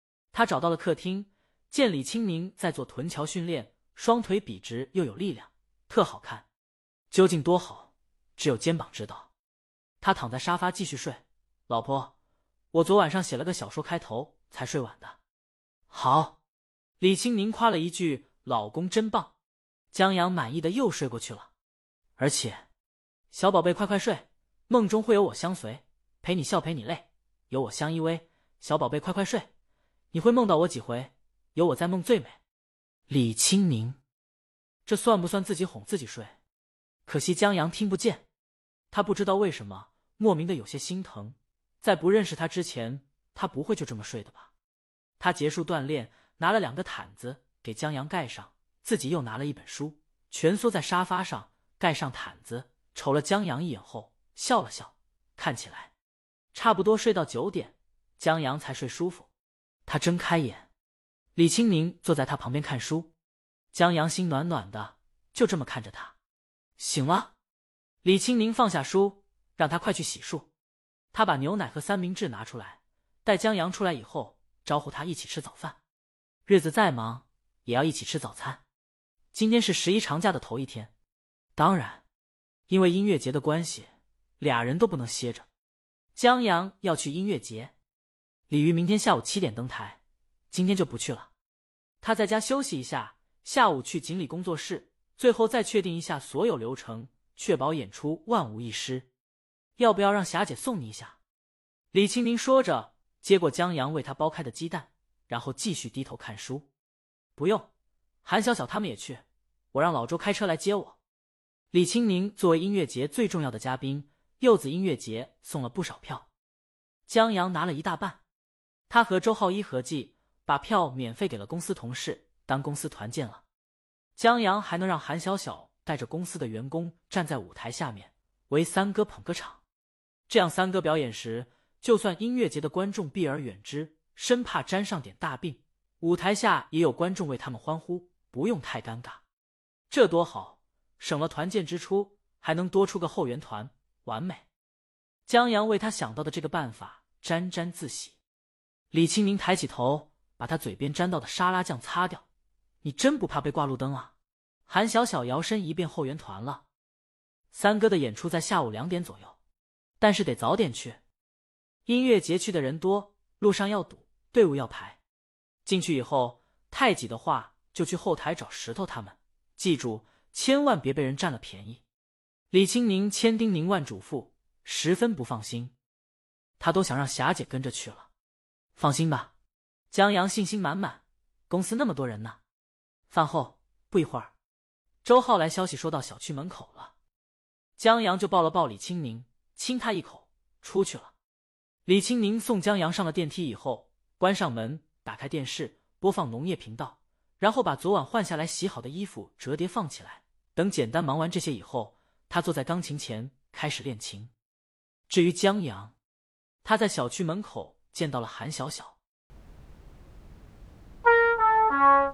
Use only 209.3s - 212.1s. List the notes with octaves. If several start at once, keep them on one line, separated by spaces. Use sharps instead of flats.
A#4
A4
C#4